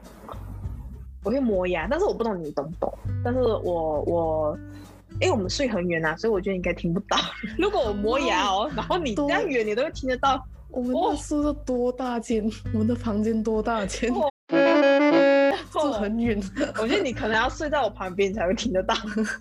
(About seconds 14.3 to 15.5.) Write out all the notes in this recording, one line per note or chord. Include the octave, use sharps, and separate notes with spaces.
E3 C#4
E4
D4
C#4
D4
E3 C#4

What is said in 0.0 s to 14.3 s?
我会磨牙，但是我不懂你懂不懂？但是我我因为我们睡很远啊，所以我觉得应该听不到。如果我磨牙哦，然后你这样远你都会听得到。我们的宿舍多大间？我们的房间多大间？